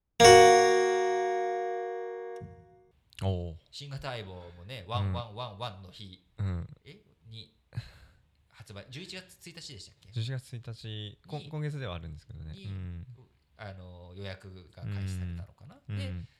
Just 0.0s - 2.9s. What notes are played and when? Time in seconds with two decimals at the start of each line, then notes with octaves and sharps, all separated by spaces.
0.20 A#3 F#4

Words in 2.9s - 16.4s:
棒。新型相棒もねワンワンワンワンの日、うん。え？に発売。11月1日でしたっけ？11月1日。今月ではあるんですけどね。あの予約が開始されたのかな、でうん。